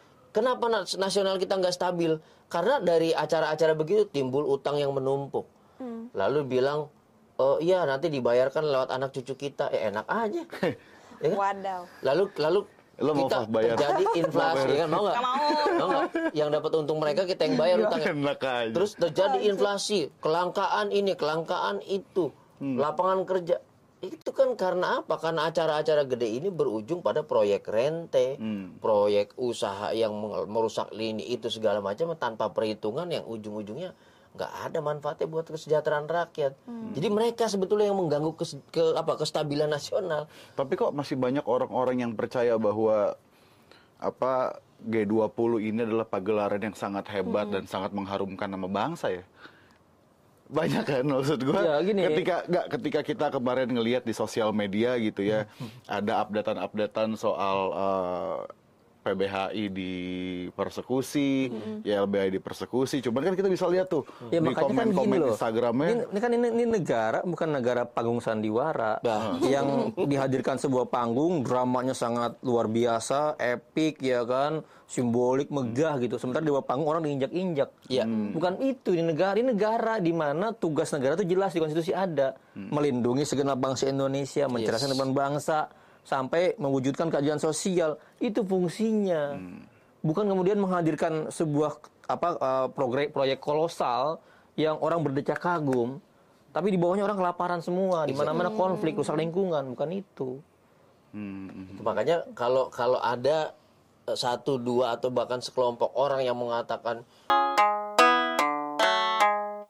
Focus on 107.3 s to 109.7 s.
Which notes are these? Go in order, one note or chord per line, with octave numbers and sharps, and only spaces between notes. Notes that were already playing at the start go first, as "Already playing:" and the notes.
Already playing: C#4 F4 G#4
G#3
B3 E4
D3
F#3 A3
G#3